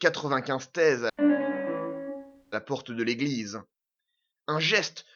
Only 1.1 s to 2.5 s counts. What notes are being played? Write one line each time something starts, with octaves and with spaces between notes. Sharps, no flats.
G2 D4
C#4
D3
C#4
G2
E3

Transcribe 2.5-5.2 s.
la porte de l'église. un geste